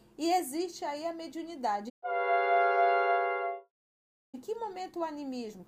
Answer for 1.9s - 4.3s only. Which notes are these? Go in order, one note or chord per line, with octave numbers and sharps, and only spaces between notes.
G4 G#4 B4 C#5 F5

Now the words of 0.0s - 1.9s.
e existe aí a mediunidade.